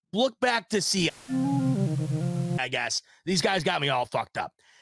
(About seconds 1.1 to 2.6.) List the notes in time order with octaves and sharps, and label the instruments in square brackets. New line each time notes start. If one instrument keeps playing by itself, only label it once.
[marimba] C#3 F3 [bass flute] C4
[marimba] C3 D#3 [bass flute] C#4
[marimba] C#3 [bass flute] C4
[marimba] C#3 [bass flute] G3
[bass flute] D#3
[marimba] C3 [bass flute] D#3
[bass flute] D#3
[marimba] C#3 [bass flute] F3
[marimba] C3 D#3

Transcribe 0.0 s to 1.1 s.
look back to see.